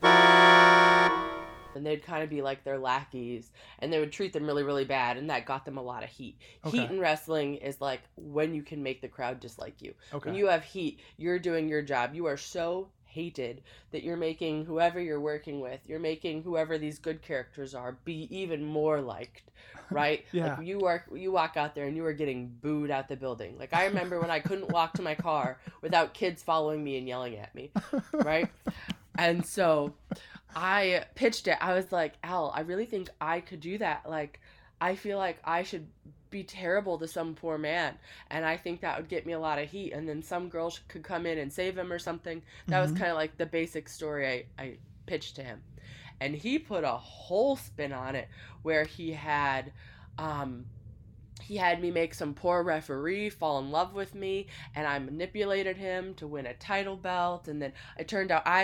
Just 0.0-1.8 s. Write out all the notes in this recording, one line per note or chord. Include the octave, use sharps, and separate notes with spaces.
F3 E4 F#4 A#4 D5 C#6